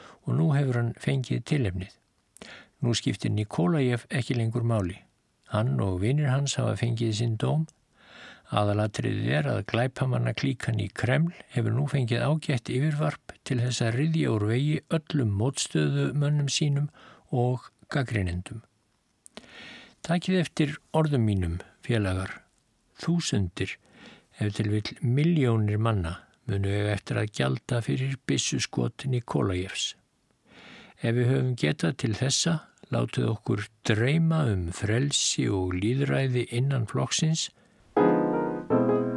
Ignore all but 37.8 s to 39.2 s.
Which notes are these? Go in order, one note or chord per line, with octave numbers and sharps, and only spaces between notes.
D3 F3 G#3 B3 D#4 G#4
A#4
B2 G#3 C4 E4 A4
G#4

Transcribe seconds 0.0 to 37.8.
og nú hefur hann fengið tilefnið. Nú skiptir Nikolajev ekki lengur máli. Hann og vinnir hans hafa fengið sinn dóm. Aðalatriðið er að glæpamanna klíkan í Kreml hefur nú fengið ágætt yfirvarp til þess að riðja úr vegi öllum mótstöðu mönnum sínum og gaggrinendum. Takið eftir orðum mínum, félagar, þúsundir, ef til vil miljónir manna munu ef eftir að gjalda fyrir bissuskot Nikolajevs. Ef við höfum getað til þessa, látuð okkur dreyma um frelsi og líðræði innan flokksins,